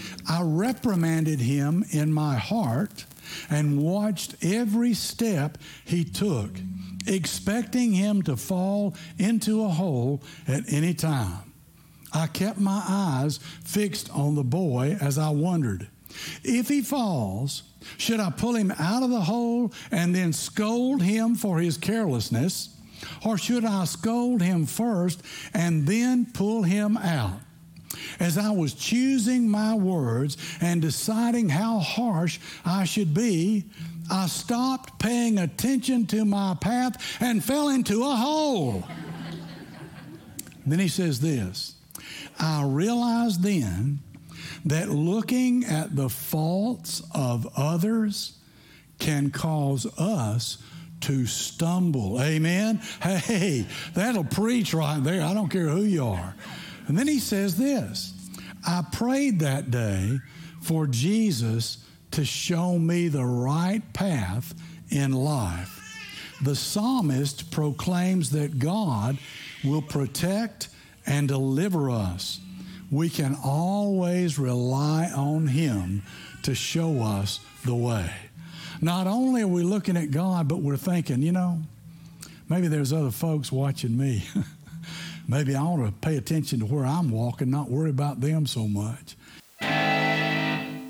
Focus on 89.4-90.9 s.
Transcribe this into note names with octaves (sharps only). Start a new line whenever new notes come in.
G#2 D3 D#3 C4 C5 E5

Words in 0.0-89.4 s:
I reprimanded him in my heart and watched every step he took, expecting him to fall into a hole at any time. I kept my eyes fixed on the boy as I wondered if he falls, should I pull him out of the hole and then scold him for his carelessness? Or should I scold him first and then pull him out? As I was choosing my words and deciding how harsh I should be, I stopped paying attention to my path and fell into a hole. then he says this I realized then that looking at the faults of others can cause us to stumble. Amen? Hey, that'll preach right there. I don't care who you are. And then he says this I prayed that day for Jesus to show me the right path in life. The psalmist proclaims that God will protect and deliver us we can always rely on Him to show us the way. Not only are we looking at God, but we're thinking, you know, maybe there's other folks watching me. maybe I ought to pay attention to where I'm walking, not worry about them so much.